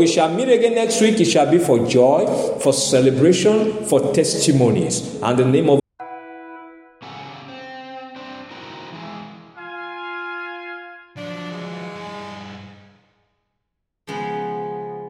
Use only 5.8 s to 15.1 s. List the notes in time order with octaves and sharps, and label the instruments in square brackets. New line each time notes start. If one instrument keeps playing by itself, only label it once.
[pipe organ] E4 B4 [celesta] F#5
[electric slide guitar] C#3 C#4 G4 A4 F#5
C4
C4 D4
C4 D#4 E4 F#4 A#4
E3 G#3
[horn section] F4 F5 G#5
[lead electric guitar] F3 F#3 [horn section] D4
[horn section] E3 G#3
[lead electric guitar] G2 G#4
[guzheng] C#3 F3 G#3 B3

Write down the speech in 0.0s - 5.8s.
we shall meet again next week, it shall be for joy, for celebration, for testimonies, and the name of